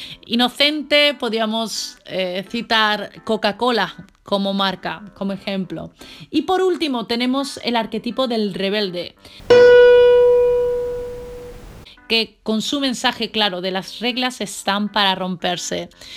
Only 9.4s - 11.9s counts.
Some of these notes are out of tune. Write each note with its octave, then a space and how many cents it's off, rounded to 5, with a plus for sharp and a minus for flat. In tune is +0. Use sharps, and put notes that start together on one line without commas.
B4 -20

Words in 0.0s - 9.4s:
Inocente, podríamos eh, citar Coca-Cola como marca, como ejemplo. Y por último, tenemos el arquetipo del rebelde,